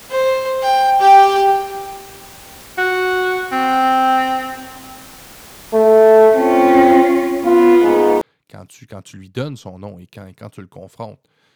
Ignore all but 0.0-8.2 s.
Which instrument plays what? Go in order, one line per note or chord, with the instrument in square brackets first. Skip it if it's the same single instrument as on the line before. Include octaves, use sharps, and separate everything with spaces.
[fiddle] C5
G5
G4 G5
[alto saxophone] F#4
C4
[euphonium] A3
[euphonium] C4 [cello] C#4 F4
[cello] B3 [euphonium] F4
[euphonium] G#2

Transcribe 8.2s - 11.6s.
quand tu, lui donnes son nom et quand, tu le confrontes.